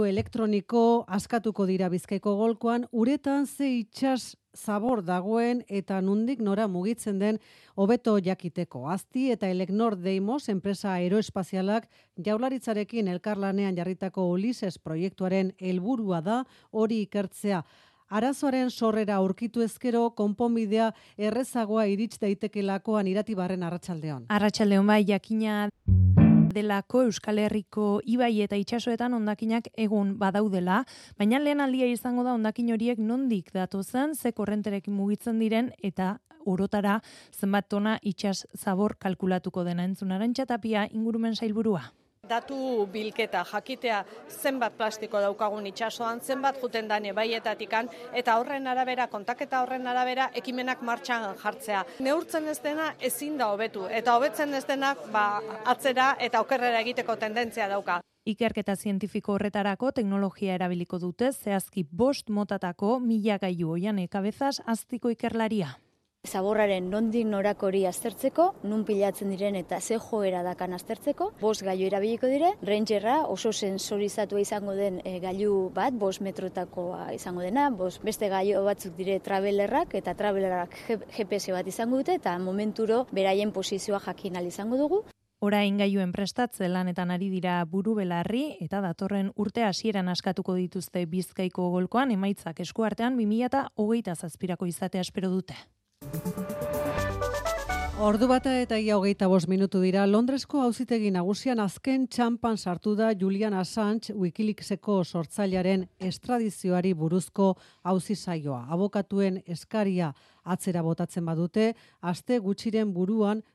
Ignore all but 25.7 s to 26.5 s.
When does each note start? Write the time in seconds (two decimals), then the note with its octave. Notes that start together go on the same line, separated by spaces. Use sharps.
25.88 F#2
26.17 E3 A3 D4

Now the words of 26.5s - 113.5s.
delako Euskal Herriko ibai eta itsasoetan hondakinak egun badaudela, baina lehen aldia izango da hondakin horiek nondik datozen, ze korrenterekin mugitzen diren eta orotara zenbat tona itsas zabor kalkulatuko dena entzunaren txatapia ingurumen sailburua datu bilketa jakitea zenbat plastiko daukagun itsasoan, zenbat juten dane baietatikan, eta horren arabera, kontaketa horren arabera, ekimenak martxan jartzea. Neurtzen ez dena ezin da hobetu, eta hobetzen ez denak ba, atzera eta okerrera egiteko tendentzia dauka. Ikerketa zientifiko horretarako teknologia erabiliko dute, zehazki bost motatako mila gaiu oian ekabezaz aztiko ikerlaria. Zaborraren nondik norakori aztertzeko, nun pilatzen diren eta ze joera dakan aztertzeko, bos gailu erabiliko dire, rangerra oso sensorizatua izango den e, gailu bat, bos metrotakoa izango dena, bos beste gailu batzuk dire travelerrak eta travelerrak GPS bat izango dute eta momenturo beraien posizioa jakin izango dugu. Orain gailuen prestatze lanetan ari dira buru belarri eta datorren urte hasieran askatuko dituzte Bizkaiko golkoan emaitzak eskuartean 2027 zazpirako izatea espero dute. Ordu bata eta ia hogeita bost minutu dira, Londresko hauzitegi nagusian azken txampan sartu da Julian Assange Wikileakseko sortzailaren estradizioari buruzko hauzi saioa. Abokatuen eskaria atzera botatzen badute, aste gutxiren buruan